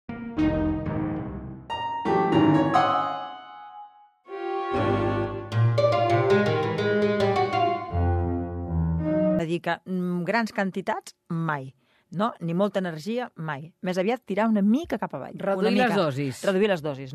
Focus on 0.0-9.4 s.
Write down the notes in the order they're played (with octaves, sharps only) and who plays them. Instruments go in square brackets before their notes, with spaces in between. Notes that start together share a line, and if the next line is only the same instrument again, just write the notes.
[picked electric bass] A#3
[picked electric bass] F1 C2 [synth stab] D#3 D#4
[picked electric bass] A#1 D#2 G#2
C2
[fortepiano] A#5
E3 F#3 A3 G4
G#1 D#3 E3 G#5 A#5
C#5
F#5 G#5 C6 D#6 E6
[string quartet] F4 G4 C#5
[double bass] G#1 D4
[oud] A#2
D5
F4
C3
G#3
D#3
E3
G#3
G#3
G3
F#4
F4
[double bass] F2
F2
E2
F#3 D#4